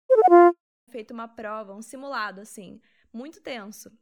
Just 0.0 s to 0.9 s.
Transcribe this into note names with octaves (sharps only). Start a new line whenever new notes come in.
C5
A4
F#5
F4